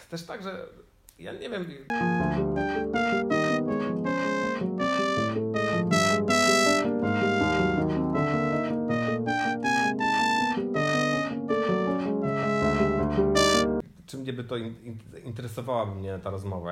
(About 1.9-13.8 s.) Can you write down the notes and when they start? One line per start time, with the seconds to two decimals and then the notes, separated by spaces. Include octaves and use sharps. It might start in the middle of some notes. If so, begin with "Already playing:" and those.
Already playing: A#3 G#5
2.01 F3
2.19 D2
2.38 G3
2.56 D4 G5
2.75 A3
2.94 A#3 F5
3.12 G3
3.31 D#3 D#5
3.49 B3
3.67 G#3 C#5
3.87 F3
4.05 C#4 C5
4.24 G#3
4.43 A#3
4.61 F#3
4.80 C4 D5
4.98 G3
5.17 A2
5.36 A3
5.54 G#3 D#5
5.73 F3
5.91 G2 E5
6.10 G#3
6.28 B3 E5
6.47 G3
6.66 D4
6.84 A#3
7.02 G#2 F5
7.22 G3
7.41 D#2
7.59 F#3
7.78 D#3
7.96 C4
8.15 D3 E5
8.34 A#3
8.52 D#4
8.70 A#3
8.89 A#2 D#5
9.07 A3
9.26 D4 G5
9.45 A#3
9.64 C3 G#5
9.82 G#3
10.01 D#4 A5
10.19 A#3
10.38 B3
10.57 G3
10.75 D3 D#5
10.94 B3
11.12 C#4
11.31 A#3
11.49 A3 D5
11.69 F#3
11.87 C#4
12.06 G#3
12.24 C#3 E5
12.43 G#3
12.62 D2
12.80 G3
12.99 D2
13.17 G3
13.35 D#4 D5
13.54 A#3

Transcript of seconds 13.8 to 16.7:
czy mnie by to in, in, interesowałaby mnie ta rozmowa.